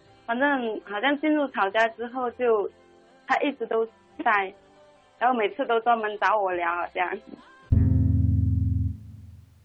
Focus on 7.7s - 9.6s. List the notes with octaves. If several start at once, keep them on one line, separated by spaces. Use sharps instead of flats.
E2 G#2 C3 A3